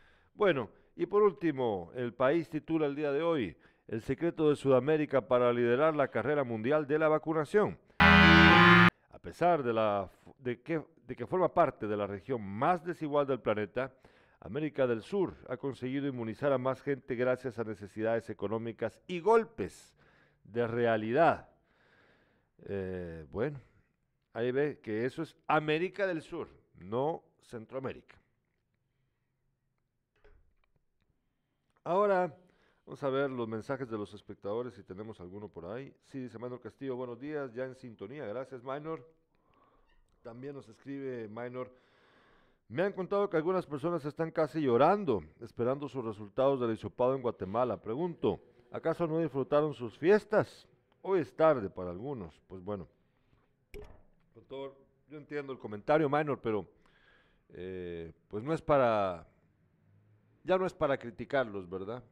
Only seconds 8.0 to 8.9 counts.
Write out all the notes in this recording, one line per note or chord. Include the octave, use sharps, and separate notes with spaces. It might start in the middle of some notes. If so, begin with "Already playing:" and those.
Already playing: E2 E3 G3
E4
A2 F3 F4